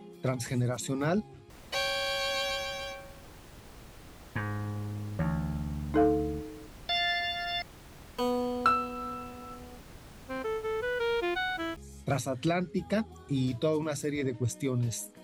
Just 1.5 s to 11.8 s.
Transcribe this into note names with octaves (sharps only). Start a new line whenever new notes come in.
C#5 G5
G#2
D2 E3
D#4 A4 F5
F5 A6
B3
E6
C4
A4
A4
B4
A#4
F4
F#5
E4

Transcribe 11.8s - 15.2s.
transatlántica y toda una serie de cuestiones